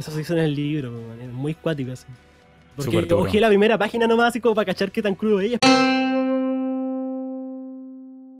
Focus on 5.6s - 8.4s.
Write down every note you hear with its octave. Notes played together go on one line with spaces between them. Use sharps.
C4 C5